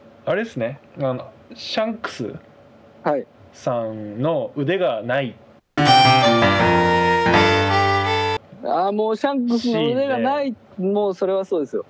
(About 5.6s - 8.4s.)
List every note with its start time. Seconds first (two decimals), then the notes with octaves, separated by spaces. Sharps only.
5.78 D3
5.86 C3 G5
6.05 C3
6.23 A#2 D5
6.42 G2
6.59 F2 A#4
7.26 F2
7.33 G2 A4
7.70 G4
8.07 A4